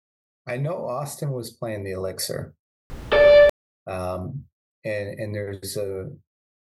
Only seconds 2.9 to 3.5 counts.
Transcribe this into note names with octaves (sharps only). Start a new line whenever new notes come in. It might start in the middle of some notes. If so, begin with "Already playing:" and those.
D5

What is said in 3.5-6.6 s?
um, and and there's a,